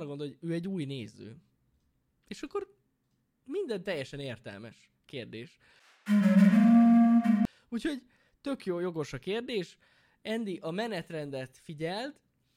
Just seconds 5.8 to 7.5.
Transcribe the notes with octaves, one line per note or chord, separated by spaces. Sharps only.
G#3
F#3
G#3
A#3
G#3